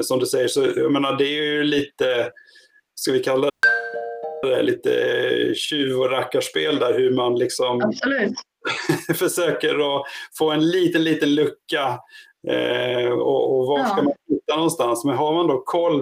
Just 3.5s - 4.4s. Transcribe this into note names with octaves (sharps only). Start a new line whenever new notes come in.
A#4 D5 F5 G6
A#4 D5 F5
A#4 D#5 G5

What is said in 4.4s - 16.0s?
det, lite tjuv och rackarspel där hur man liksom försöker att få en liten, liten lucka eh, och, och var ja. ska man hitta någonstans. Men har man då koll